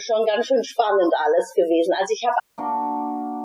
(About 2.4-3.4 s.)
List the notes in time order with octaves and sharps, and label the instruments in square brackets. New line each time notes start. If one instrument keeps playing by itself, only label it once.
[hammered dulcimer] A#3 D4 F#4